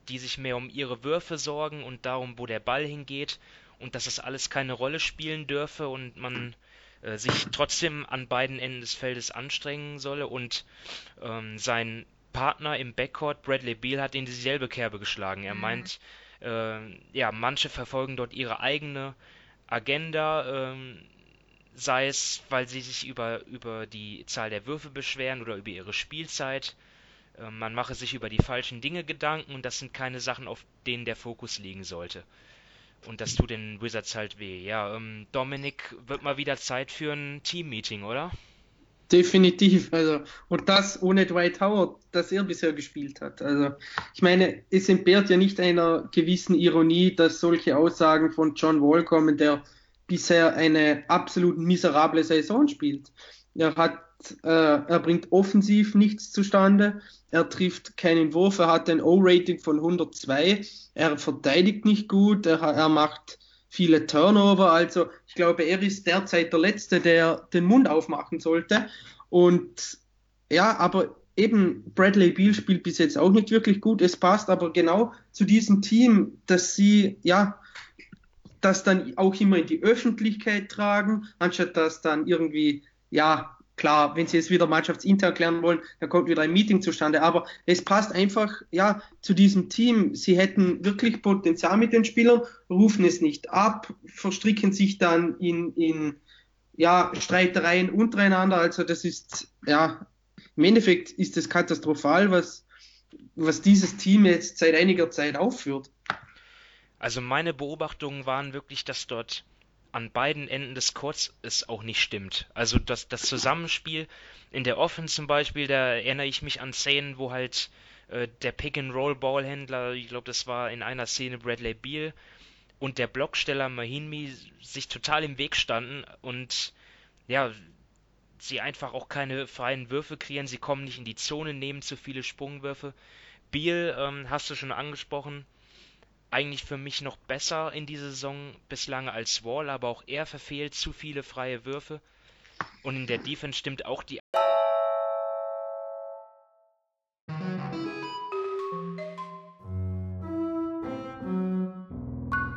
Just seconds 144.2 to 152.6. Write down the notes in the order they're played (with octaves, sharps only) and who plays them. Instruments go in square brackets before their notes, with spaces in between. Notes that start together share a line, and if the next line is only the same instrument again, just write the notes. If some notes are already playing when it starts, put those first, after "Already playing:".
[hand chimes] C#5 E5 F5 G#5 A5 E6
[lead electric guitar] D#3
F#3
C#2
E4
G#4
B5
[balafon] G4
G4
C#6
F3
D#5
C6
[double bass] F#2
E4
C4
F#3
[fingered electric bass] E1 B1 B3
[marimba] C#6 F#6